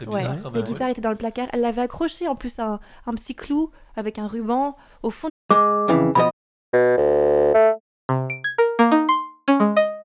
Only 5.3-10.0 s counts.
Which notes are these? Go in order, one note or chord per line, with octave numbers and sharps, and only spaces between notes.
G#3 D6
F2 C#3 E3
B2 F3 D#5 B5
B2
D2
A3
C3
D7
G#6
A#4
A#3
D#4
C6
C#4
G#3
D#5